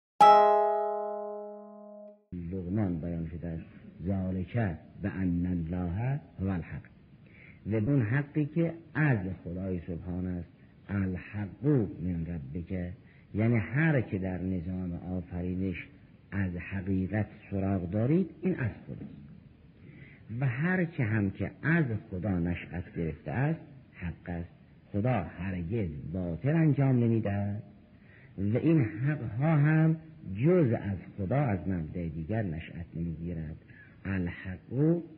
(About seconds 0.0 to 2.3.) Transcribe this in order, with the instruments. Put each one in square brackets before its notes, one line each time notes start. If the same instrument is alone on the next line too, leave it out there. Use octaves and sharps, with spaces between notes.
[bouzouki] G#3 E5 [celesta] G#5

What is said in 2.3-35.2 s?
لغمان بیان شده است ذالکه و ان الله هو الحق. و اون حقی که از خدای سبحان است الحق من ربک. یعنی هر که در نظام آفرینش از حقیقت سراغ دارید این از خداست. و هر که هم که از خدا نشأت گرفته است حق است. خدا هرگز باطل انجام نمی‌دهد و این حق ها هم جز از خدا از مبدع دیگر نشأت نمی‌گیرد. الحق